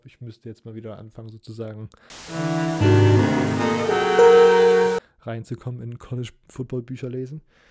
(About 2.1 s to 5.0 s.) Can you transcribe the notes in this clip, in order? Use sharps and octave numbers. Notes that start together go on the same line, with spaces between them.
D3 E3
G#2 C3 D#3 D4 F#4
D2 C4
A#2 A4 D#5
F#3 G#4 A4 G5
A#4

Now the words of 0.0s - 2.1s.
Ich müsste jetzt mal wieder anfangen, sozusagen